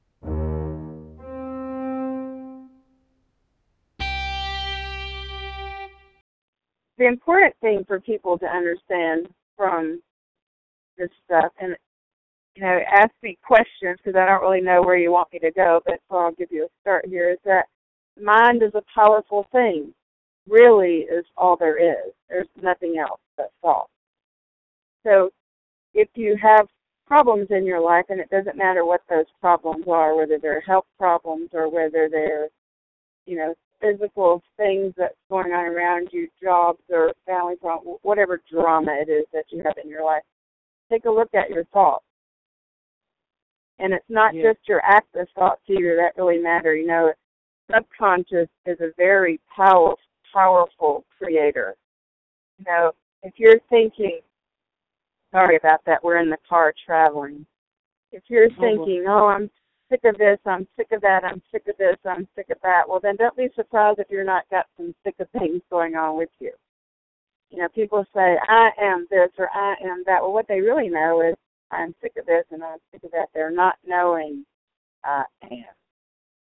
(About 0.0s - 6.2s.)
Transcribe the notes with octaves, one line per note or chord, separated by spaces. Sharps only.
D#2
C4
C2 G4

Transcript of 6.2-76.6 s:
the important thing for people to understand from this stuff, and you know, ask me questions because I don't really know where you want me to go, but so I'll give you a start here. Is that mind is a powerful thing. Really, is all there is. There's nothing else but thought. So, if you have problems in your life, and it doesn't matter what those problems are, whether they're health problems or whether they're, you know, physical things that's going on around you, jobs or family problems, whatever drama it is that you have in your life, take a look at your thoughts. And it's not Yeah. just your active thoughts either that really matter. You know, subconscious is a very powerful, powerful creator. You know, if you're thinking, sorry about that, we're in the car traveling. If you're oh, well. thinking, oh, I'm sick of this, I'm sick of that, I'm sick of this, I'm sick of that, well, then don't be surprised if you're not got some sick of things going on with you. You know, people say, I am this or I am that. Well, what they really know is, I'm sick of this and I'm sick of that. They're not knowing I am.